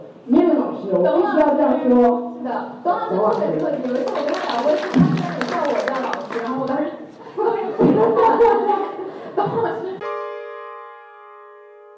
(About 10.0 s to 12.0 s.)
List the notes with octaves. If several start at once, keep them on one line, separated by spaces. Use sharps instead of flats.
G#4 A#4 D5 C6 D6